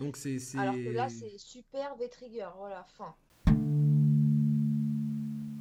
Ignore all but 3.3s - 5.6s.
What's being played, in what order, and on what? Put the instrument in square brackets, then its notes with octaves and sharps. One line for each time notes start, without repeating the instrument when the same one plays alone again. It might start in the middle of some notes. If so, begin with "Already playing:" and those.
[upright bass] D3 A3